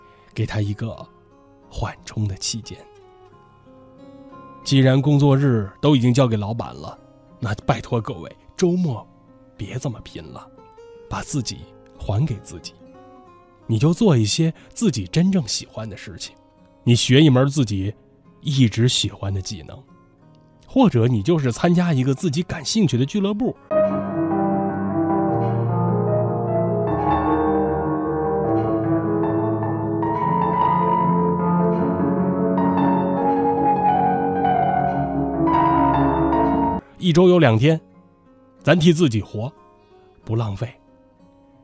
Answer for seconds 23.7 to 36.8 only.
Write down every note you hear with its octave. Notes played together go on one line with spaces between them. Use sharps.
G2 D#5
G2
E3
G3
G2
G2
E3
G3
A#2
A#2
F3
G#3
A#2 D#5
A#2
F3 E5
G#3
D#2 A5
G#5
D#2 A5
D#3
G3
D#2
D#2
D#3
G3
A2
A2
E3
G#3
A2 A5
A2
E3 A5
G#3
A3 A#5
B5
F2 A#5
D3 A5
B5
F3 A#5
A3 B5
F2
D3
F3
A3
F#2
C#3
F#3
A3
F#2 A#5
C#3 A5
F#3
A#3 G#5
F#2 G#5
C#3 G#5
F#3 G#5
F#5
A#3 G5
F#2
C#3 G5
F#5
F#3 F5
F#5
C#2
C#2
C#3
E3
B5
C#2 A#5
C#2
C#3 A5
E3
A3 A#5
F#2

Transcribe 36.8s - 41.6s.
一周有两天，咱替自己活，不浪费。